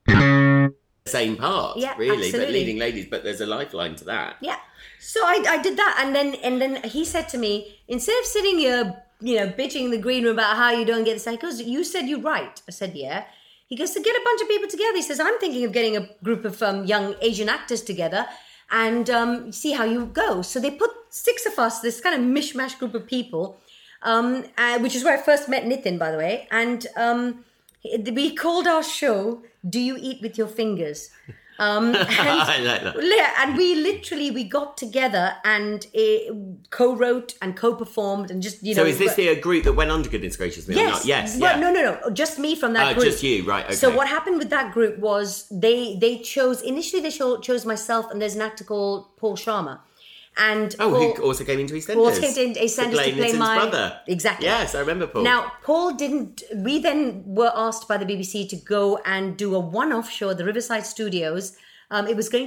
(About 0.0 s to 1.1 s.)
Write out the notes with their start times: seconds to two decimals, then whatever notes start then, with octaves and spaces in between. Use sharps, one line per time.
0.08 G2
0.14 F#2
0.19 C#3